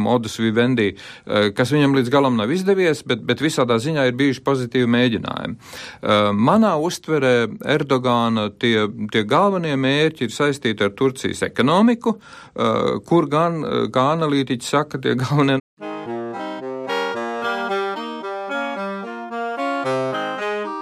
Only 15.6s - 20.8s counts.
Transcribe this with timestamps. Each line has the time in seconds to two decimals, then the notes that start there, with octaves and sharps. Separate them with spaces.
15.79 D#3 G#3
16.06 A#2
16.33 G3 C4 D#4
16.60 C3
16.86 G3 C#4 G4 A#4
17.14 A#2
17.41 G3 A#3
17.68 G3
17.94 A#3 D#4
18.22 G3
18.48 A#3 C#4
18.76 G3
19.03 A#3 F4
19.30 A#3
19.56 C#4 F4
19.83 C3
20.11 D#3 G#3 C4
20.38 G#3
20.64 D#4 G4